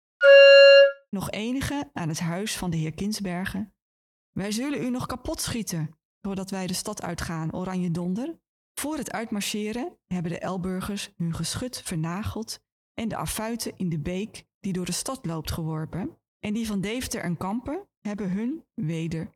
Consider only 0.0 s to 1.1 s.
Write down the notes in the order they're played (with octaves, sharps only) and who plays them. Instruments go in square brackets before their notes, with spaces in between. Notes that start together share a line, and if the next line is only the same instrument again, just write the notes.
[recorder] C#5 [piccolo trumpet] F6